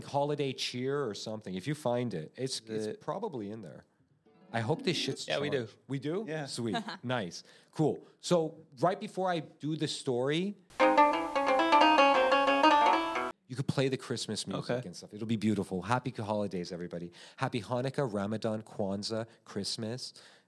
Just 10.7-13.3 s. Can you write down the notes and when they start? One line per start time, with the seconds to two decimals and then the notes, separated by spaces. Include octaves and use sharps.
10.80 G#3 C4 D#4
10.97 D4
11.13 E3
11.35 C#4
11.47 G#3 C4
11.59 E4
11.72 D4
11.81 C#3 D#4
11.98 C#4
12.14 F#3 A#3 C4
12.32 C#4
12.47 C#3 C#4
12.63 D#4
12.71 D4
12.81 A#3
12.86 F#3
12.93 E4
13.15 B2